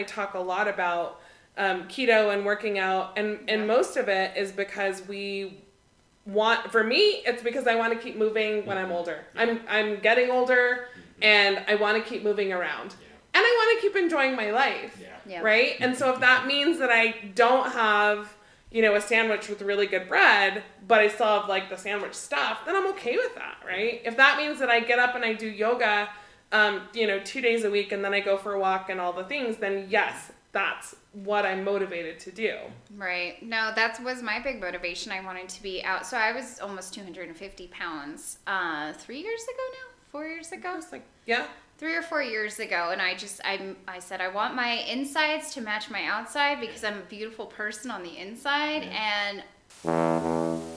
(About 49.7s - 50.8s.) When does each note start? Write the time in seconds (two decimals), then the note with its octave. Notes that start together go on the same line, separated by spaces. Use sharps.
49.84 E2
50.21 E2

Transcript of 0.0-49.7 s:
talk a lot about um, keto and working out, and and most of it is because we want. For me, it's because I want to keep moving when I'm older. I'm I'm getting older, and I want to keep moving around, Yeah. And I want to keep enjoying my life Yeah. Yeah. right? And so if that means that I don't have, you know, a sandwich with really good bread, but I still have like the sandwich stuff, then I'm okay with that, right? If that means that I get up and I do yoga, um, you know, two days a week and then I go for a walk and all the things, then yes, that's what I'm motivated to do. Right. No, that was my big motivation. I wanted to be out. So I was almost 250 pounds uh, three years ago now, four years ago, was like, yeah, three or four years ago, and I just I I said I want my insides to match my outside because I'm a beautiful person on the inside, and